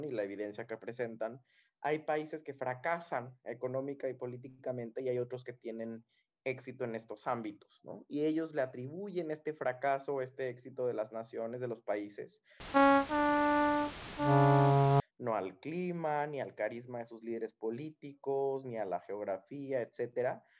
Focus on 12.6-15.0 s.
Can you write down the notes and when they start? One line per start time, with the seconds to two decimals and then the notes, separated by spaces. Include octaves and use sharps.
12.75 C#4
13.11 D4
14.19 C#3 D4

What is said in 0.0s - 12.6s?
y la evidencia que presentan, hay países que fracasan económica y políticamente y hay otros que tienen éxito en estos ámbitos, ¿no? Y ellos le atribuyen este fracaso, este éxito de las naciones, de los países,